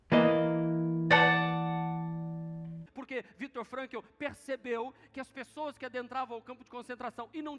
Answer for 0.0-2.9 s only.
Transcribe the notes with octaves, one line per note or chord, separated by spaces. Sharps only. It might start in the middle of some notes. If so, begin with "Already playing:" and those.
E3 A#3 D#5
D5 F#5 A5